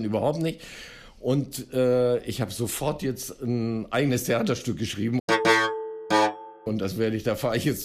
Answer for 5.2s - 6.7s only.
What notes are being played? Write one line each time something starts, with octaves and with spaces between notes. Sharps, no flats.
A2
A2
G#2